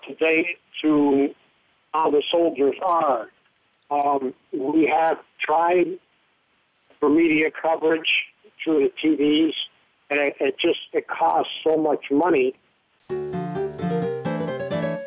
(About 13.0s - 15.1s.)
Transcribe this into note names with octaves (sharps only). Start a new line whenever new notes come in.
D2 F#4
D3 F3
D2 G4
D3 F3 A4
A#4
C3 A#4
E3 A3 D4 C5
B4
C3 C5
C#5
E3 A3 D4 D5
C#5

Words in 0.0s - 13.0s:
to date to how the soldiers are. Um, we have tried for media coverage through the TVs, and it, it just it costs so much money